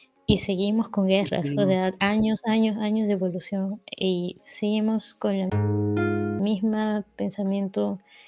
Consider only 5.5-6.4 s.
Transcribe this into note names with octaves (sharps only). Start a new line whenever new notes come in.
G#2
F4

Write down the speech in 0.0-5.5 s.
y seguimos con guerras, o sea, años, años, años de evolución y seguimos con el